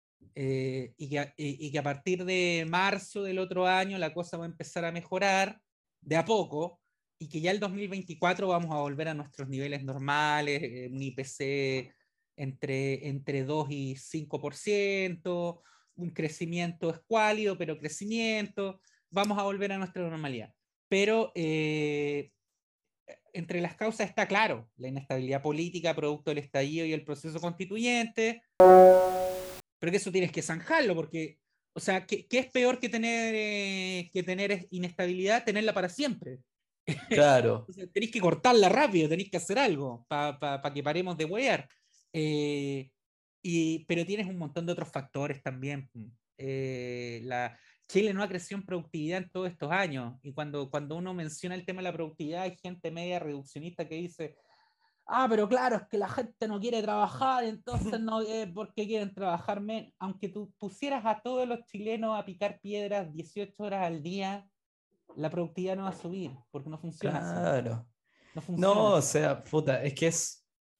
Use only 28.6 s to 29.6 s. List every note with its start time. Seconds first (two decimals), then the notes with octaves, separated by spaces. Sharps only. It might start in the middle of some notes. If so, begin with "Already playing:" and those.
Already playing: F#3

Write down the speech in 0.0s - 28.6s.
Eh, y, que, y, que, a partir de marzo del otro año la cosa va a empezar a mejorar de a poco y que ya el 2024 vamos a volver a nuestros niveles normales, eh, un IPC entre, entre 2 y 5%, un crecimiento escuálido, pero crecimiento, vamos a volver a nuestra normalidad. Pero eh, entre las causas está claro, la inestabilidad política producto del estallido y el proceso constituyente,